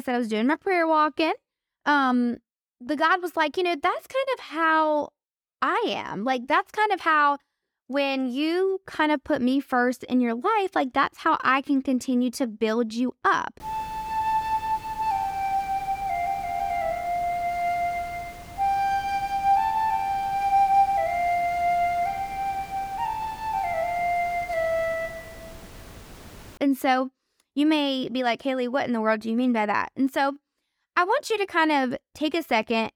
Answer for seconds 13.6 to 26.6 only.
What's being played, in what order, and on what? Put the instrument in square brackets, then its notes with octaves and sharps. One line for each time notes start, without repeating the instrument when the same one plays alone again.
[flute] A5
A5
G5
G5
F5
G5
F5
G5
F5
E5
F5
G5
A5
A5
G5
E5
F5
G5
A#5
A5
G5
F5
E5
F5
F5
E5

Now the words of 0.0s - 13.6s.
said, I was doing my prayer walking, um, the God was like, you know, that's kind of how I am. Like, that's kind of how, when you kind of put me first in your life, like, that's how I can continue to build you up.